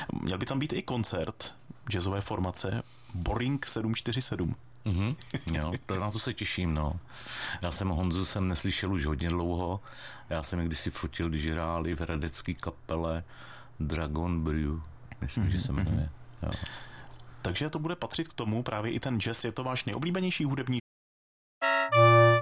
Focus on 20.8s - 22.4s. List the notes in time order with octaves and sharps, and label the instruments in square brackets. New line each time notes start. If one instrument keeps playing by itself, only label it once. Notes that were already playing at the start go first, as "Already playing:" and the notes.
[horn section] C#4 E5 A#5
[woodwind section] A#2 [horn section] D5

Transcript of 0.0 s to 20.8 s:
Měl by tam být i koncert jazzové formace Boring 747. Mm-hmm, jo, to, na to se těším, no. Já jsem Honzu jsem neslyšel už hodně dlouho. Já jsem kdysi fotil, když hráli v hradecké kapele Dragon Brew, myslím, mm-hmm. že se jmenuje. Mhm. Jo. Takže to bude patřit k tomu, právě i ten jazz je to váš nejoblíbenější hudební